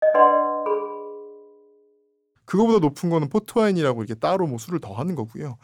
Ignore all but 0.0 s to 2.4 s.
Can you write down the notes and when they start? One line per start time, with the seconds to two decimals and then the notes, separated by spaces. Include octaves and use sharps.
0.02 D#5
0.14 D4 B4 D5 D#5 F#5 C6
0.66 G#4 B5